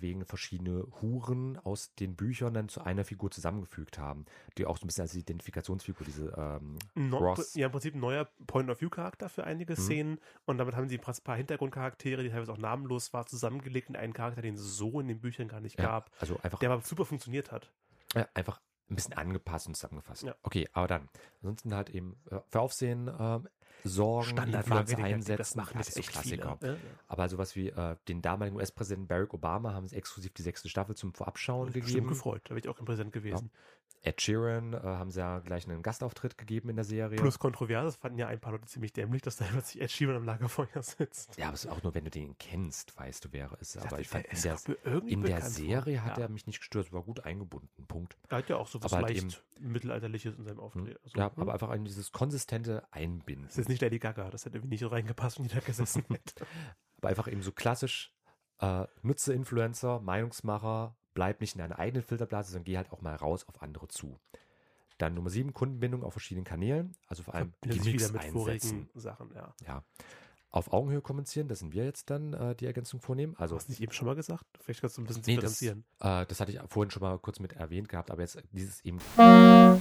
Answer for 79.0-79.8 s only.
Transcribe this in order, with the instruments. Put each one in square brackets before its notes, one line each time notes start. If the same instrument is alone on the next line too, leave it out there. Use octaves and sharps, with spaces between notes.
[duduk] F#3 [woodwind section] A#3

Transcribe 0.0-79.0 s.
wegen verschiedene Huren aus den Büchern dann zu einer Figur zusammengefügt haben, die auch so ein bisschen als Identifikationsfigur, diese ähm, No, Ross. ja, im Prinzip ein neuer Point-of-View-Charakter für einige Szenen und damit haben sie ein paar Hintergrundcharaktere, die teilweise auch namenlos waren, zusammengelegt in einen Charakter, den es so in den Büchern gar nicht Ja, gab, also einfach der aber super funktioniert hat. Ja, einfach ein bisschen angepasst und zusammengefasst. Ja. Okay, aber dann. Ansonsten halt eben äh, für Aufsehen ähm, sorgen, Standard Influencer Marketing, einsetzen. das machen das echt so Klassiker. viele. Ja, ja. Aber sowas wie äh, den damaligen US-Präsidenten Barack Obama haben sie exklusiv die sechste Staffel zum Vorabschauen Bestimmt gegeben. gefreut, da bin ich auch im Präsent gewesen. Ed Sheeran äh, haben sie ja gleich einen Gastauftritt gegeben in der Serie. Plus kontrovers, das fanden ja ein paar Leute ziemlich dämlich, dass da plötzlich Ed Sheeran am Lagerfeuer sitzt. ja, aber es ist auch nur, wenn du den kennst, weißt du, wer er ist. Aber ich fand, in der, in der. Serie hat Ja. er mich nicht gestört, war gut eingebunden. Punkt. Er hat ja auch so was Aber halt leicht mittelalterliches in seinem Auftritt. Also, ja, hm. aber einfach ein dieses konsistente Einbinden. Das ist jetzt nicht Lady Gaga, das hätte irgendwie nicht reingepasst, wenn die da gesessen hätte. aber einfach eben so klassisch, äh, nutze Influencer, Meinungsmacher, bleib nicht in deiner eigenen Filterblase, sondern geh halt auch mal raus auf andere zu. Dann Nummer sieben, Kundenbindung auf verschiedenen Kanälen, also vor allem Gimmicks wieder mit einsetzen. vorigen Sachen, ja. Ja. Auf Augenhöhe kommunizieren, das sind wir jetzt dann, äh, die Ergänzung vornehmen. Also Hast du nicht eben schon mal gesagt? Vielleicht kannst du ein bisschen Nee, das, differenzieren. äh, das hatte ich vorhin schon mal kurz mit erwähnt gehabt, aber jetzt dieses eben